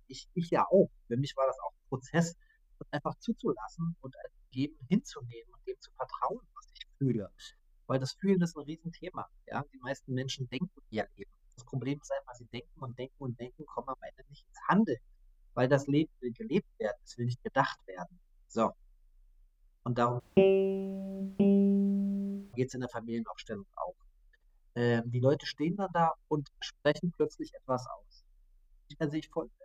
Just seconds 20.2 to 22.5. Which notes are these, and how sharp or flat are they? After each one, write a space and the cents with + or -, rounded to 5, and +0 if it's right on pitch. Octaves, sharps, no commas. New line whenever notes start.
G3 -25
G3 +20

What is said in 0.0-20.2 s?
ich, ich ja auch. Für mich war das auch ein Prozess, das einfach zuzulassen und als Geben hinzunehmen und dem zu vertrauen, was ich fühle. Weil das Fühlen ist ein Riesenthema. Ja? Die meisten Menschen denken ja eben. Das Problem ist einfach, sie denken und denken und denken, kommen am Ende nicht ins Handeln. Weil das Leben will gelebt werden, es will nicht gedacht werden. So. Und darum